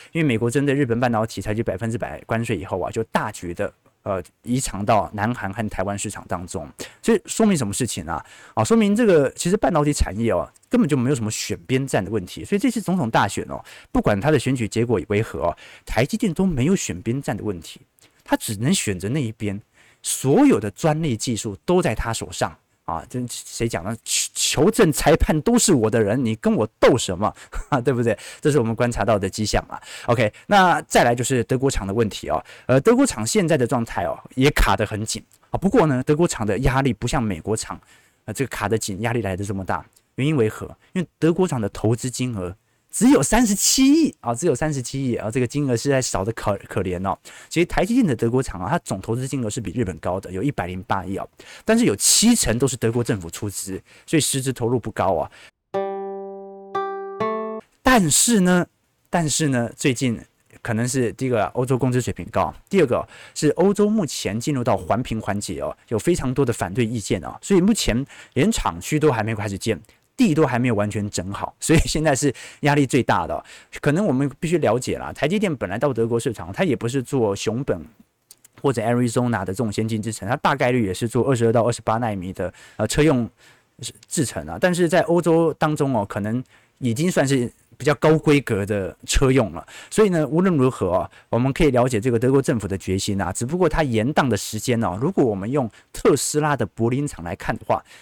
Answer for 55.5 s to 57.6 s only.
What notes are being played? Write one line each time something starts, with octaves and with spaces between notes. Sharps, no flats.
G3
G4
A3